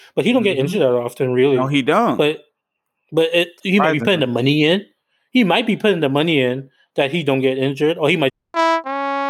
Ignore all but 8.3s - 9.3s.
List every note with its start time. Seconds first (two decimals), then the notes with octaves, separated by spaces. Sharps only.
8.55 E4
8.86 C#4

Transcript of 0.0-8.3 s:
But he don't get Mhm. injured that often, really. No, he don't. but but it, he might be putting the money in. He might be putting the money in that he don't get injured, or he might